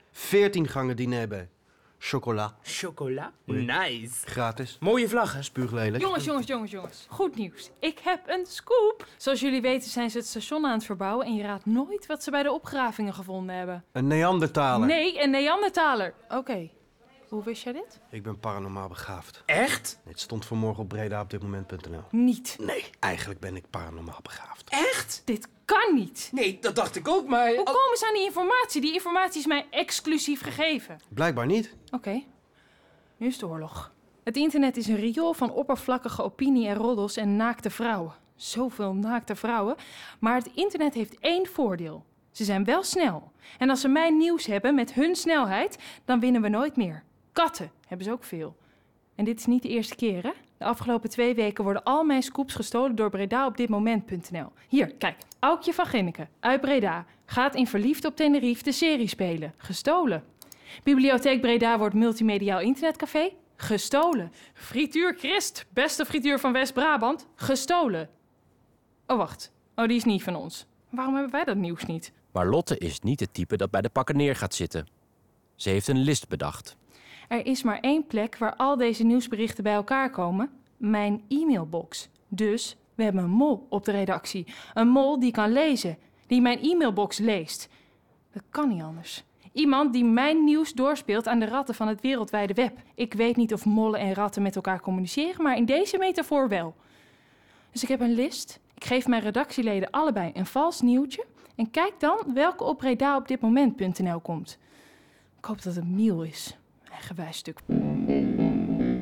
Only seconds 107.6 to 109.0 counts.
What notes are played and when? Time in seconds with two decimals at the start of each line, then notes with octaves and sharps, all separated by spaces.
107.69 D#1
107.81 D2
107.94 F1
108.08 C#2
108.21 B1
108.38 A1
108.50 F1
108.68 A1
108.79 B1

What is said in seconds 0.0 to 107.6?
14 gangen diner bij Chocola. Chocola? Nice. Gratis. Mooie vlaggen. Spuuglelijk. Jongens, jongens, jongens, jongens. Goed nieuws. Ik heb een scoop. Zoals jullie weten zijn ze het station aan het verbouwen en je raadt nooit wat ze bij de opgravingen gevonden hebben. Een Neandertaler. Nee, een Neandertaler. Oké. Hoe wist jij dit? Ik ben paranormaal begaafd. Echt? Het stond vanmorgen op breda op dit moment.nl. Niet. Nee, eigenlijk ben ik paranormaal begaafd. Echt? Dit kan niet. Nee, dat dacht ik ook, maar... Hoe komen ze aan die informatie? Die informatie is mij exclusief gegeven. Blijkbaar niet. Oké, nu is de oorlog. Het internet is een riool van oppervlakkige opinie en roddels en naakte vrouwen. Zoveel naakte vrouwen. Maar het internet heeft één voordeel. Ze zijn wel snel. En als ze mijn nieuws hebben met hun snelheid, dan winnen we nooit meer. Katten hebben ze ook veel. En dit is niet de eerste keer, hè? De afgelopen twee weken worden al mijn scoops gestolen door Breda op dit moment.nl. Hier, kijk. Aukje van Ginneken, uit Breda, gaat in Verliefd op Tenerife de serie spelen. Gestolen. Bibliotheek Breda wordt multimediaal internetcafé. Gestolen. Frituur Christ, beste frituur van West-Brabant. Gestolen. Oh, wacht. Oh, die is niet van ons. Waarom hebben wij dat nieuws niet? Maar Lotte is niet het type dat bij de pakken neer gaat zitten. Ze heeft een list bedacht. Er is maar één plek waar al deze nieuwsberichten bij elkaar komen: mijn e-mailbox. Dus we hebben een mol op de redactie. Een mol die kan lezen, die mijn e-mailbox leest. Dat kan niet anders. Iemand die mijn nieuws doorspeelt aan de ratten van het wereldwijde web. Ik weet niet of mollen en ratten met elkaar communiceren, maar in deze metafoor wel. Dus ik heb een list. Ik geef mijn redactieleden allebei een vals nieuwtje. En kijk dan welke op Breda op dit moment.nl komt. Ik hoop dat het Miel is. Eigenwijs stuk